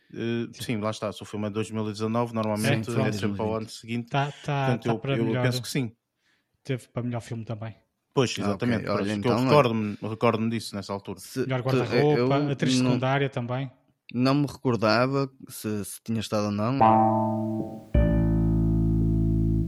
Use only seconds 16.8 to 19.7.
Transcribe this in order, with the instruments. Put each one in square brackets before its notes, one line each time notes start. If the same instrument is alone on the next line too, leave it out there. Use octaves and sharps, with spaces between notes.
[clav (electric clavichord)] A2 D#4
[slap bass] A1 [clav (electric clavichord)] D5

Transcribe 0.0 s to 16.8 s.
Uh, sim, lá está. Se o filme é 2019, normalmente sim, é sempre para o ano seguinte. Tá, tá, Portanto, tá eu, para melhor, penso que sim. Teve para melhor filme também. Pois, exatamente. Ah, okay. Olha, então, eu recordo-me recordo disso nessa altura. Se, melhor guarda-roupa, atriz não... secundária também. Não me recordava se, se, tinha estado ou não.